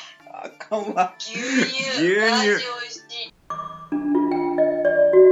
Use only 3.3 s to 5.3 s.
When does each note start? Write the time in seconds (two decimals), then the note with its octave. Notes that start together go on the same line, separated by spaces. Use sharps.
3.50 D6
3.92 D4
4.15 F4
4.32 G5
4.58 D#5
4.85 D5
5.13 F#4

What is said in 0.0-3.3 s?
あかんわ。牛乳。牛乳。